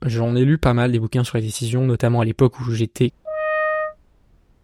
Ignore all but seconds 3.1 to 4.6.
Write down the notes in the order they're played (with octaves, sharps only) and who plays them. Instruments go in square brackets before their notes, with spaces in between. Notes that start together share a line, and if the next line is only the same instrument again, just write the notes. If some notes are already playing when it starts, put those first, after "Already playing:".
[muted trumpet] D#5